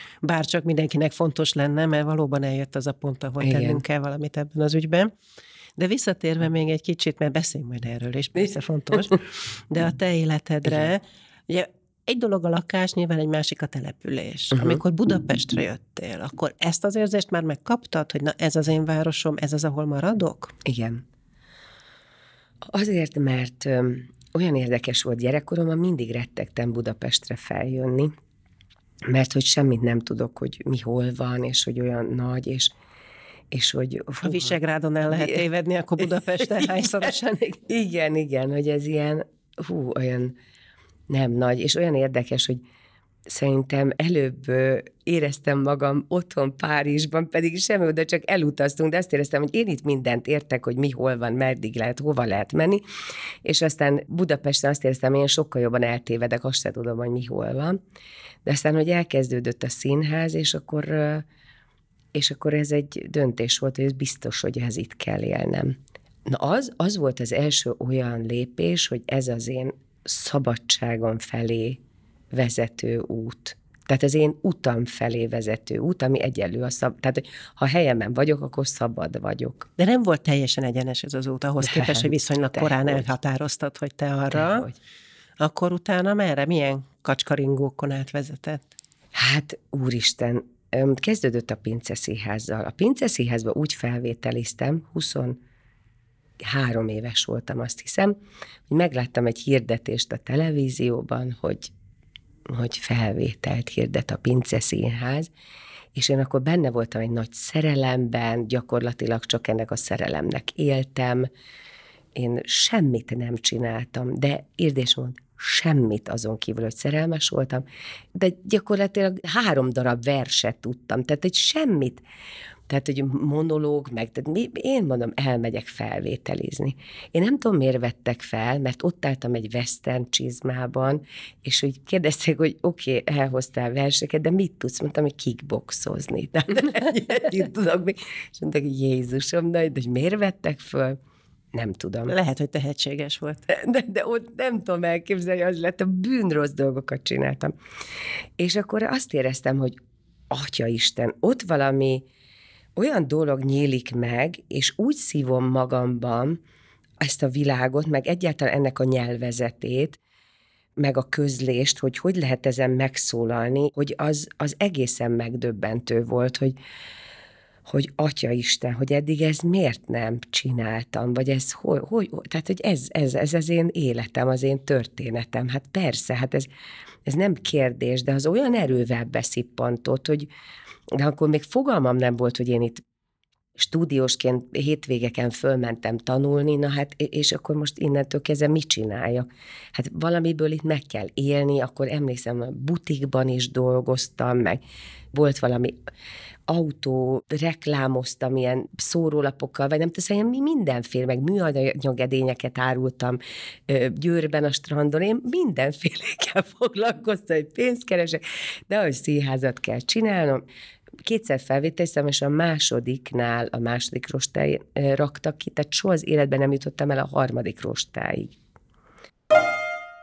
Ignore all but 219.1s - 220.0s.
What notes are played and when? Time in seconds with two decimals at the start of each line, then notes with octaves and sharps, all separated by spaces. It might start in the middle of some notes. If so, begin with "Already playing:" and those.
219.30 D#5 F5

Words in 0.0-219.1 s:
bárcsak mindenkinek fontos lenne, mert valóban eljött az a pont, ahol igen. tennünk kell valamit ebben az ügyben. De visszatérve még egy kicsit, mert beszéljünk majd erről, és persze fontos, de a te életedre, ugye egy dolog a lakás, nyilván egy másik a település. Uh-huh. Amikor Budapestre jöttél, akkor ezt az érzést már megkaptad, hogy na ez az én városom, ez az, ahol maradok? Igen. Azért, mert olyan érdekes volt gyerekkoromban, mindig rettegtem Budapestre feljönni, mert hogy semmit nem tudok, hogy mi hol van, és hogy olyan nagy, és és hogy... Fú, a Visegrádon el lehet tévedni, akkor Budapesten hányszorosan. Igen, igen, hogy ez ilyen, hú, olyan nem nagy, és olyan érdekes, hogy szerintem előbb éreztem magam otthon Párizsban, pedig semmi oda csak elutaztunk, de azt éreztem, hogy én itt mindent értek, hogy mi hol van, meddig lehet, hova lehet menni, és aztán Budapesten azt éreztem, hogy én sokkal jobban eltévedek, azt sem tudom, hogy mi hol van. De aztán, hogy elkezdődött a színház, és akkor és akkor ez egy döntés volt, hogy ez biztos, hogy ez itt kell élnem. Na az, az volt az első olyan lépés, hogy ez az én szabadságom felé vezető út. Tehát az én utam felé vezető út, ami egyenlő a szab... Tehát, ha helyemen vagyok, akkor szabad vagyok. De nem volt teljesen egyenes ez az út, ahhoz de, képest, hogy viszonylag korán hogy. elhatároztad, hogy te arra. hogy. Akkor utána merre? Milyen kacskaringókon átvezetett? Hát, úristen, kezdődött a pinceszínházzal. A pinceszínházba úgy felvételiztem, 23 éves voltam, azt hiszem, hogy megláttam egy hirdetést a televízióban, hogy hogy felvételt hirdet a Pince Színház, és én akkor benne voltam egy nagy szerelemben, gyakorlatilag csak ennek a szerelemnek éltem, én semmit nem csináltam, de érdés mond, semmit azon kívül, hogy szerelmes voltam, de gyakorlatilag három darab verset tudtam, tehát egy semmit, tehát, hogy monológ, meg, tehát mi, én mondom, elmegyek felvételizni. Én nem tudom, miért vettek fel, mert ott álltam egy western csizmában, és úgy kérdezték, hogy oké, okay, elhoztál verseket, de mit tudsz? Mondtam, hogy kickboxozni. Tehát egyet tudok még. És mondták, hogy Jézusom, de, de hogy miért vettek föl? Nem tudom. Lehet, hogy tehetséges volt. De, de ott nem tudom elképzelni, az lett, a bűnrossz dolgokat csináltam. És akkor azt éreztem, hogy Atya Isten, ott valami olyan dolog nyílik meg, és úgy szívom magamban ezt a világot, meg egyáltalán ennek a nyelvezetét, meg a közlést, hogy hogy lehet ezen megszólalni, hogy az, az egészen megdöbbentő volt, hogy, hogy Atya Isten, hogy eddig ez miért nem csináltam, vagy ez hogy, hogy tehát hogy ez, ez, ez az én életem, az én történetem. Hát persze, hát ez, ez nem kérdés, de az olyan erővel beszippantott, hogy, de akkor még fogalmam nem volt, hogy én itt stúdiósként hétvégeken fölmentem tanulni, na hát, és akkor most innentől kezdve mit csináljak? Hát valamiből itt meg kell élni, akkor emlékszem, butikban is dolgoztam, meg volt valami autó, reklámoztam ilyen szórólapokkal, vagy nem tudom, mi mindenféle, meg műanyagedényeket árultam Győrben a strandon, én mindenfélékkel foglalkoztam, hogy pénzt keresek, de hogy színházat kell csinálnom, kétszer felvételiztem, és a másodiknál, a második rostály raktak ki, tehát soha az életben nem jutottam el a harmadik rostáig.